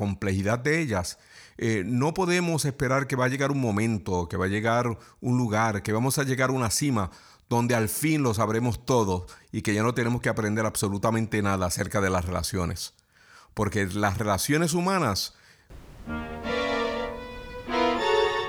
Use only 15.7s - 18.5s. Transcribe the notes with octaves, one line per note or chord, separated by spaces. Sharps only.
D#2 A#3
A#3 C#4 A#4 B4 D5 E5
B4
B3 E4 F4 A#4 B4
F#4 G#4 A4 C#5 A#5 A6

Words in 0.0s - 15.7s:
complejidad de ellas, eh, no podemos esperar que va a llegar un momento, que va a llegar un lugar, que vamos a llegar a una cima donde al fin lo sabremos todo y que ya no tenemos que aprender absolutamente nada acerca de las relaciones. Porque las relaciones humanas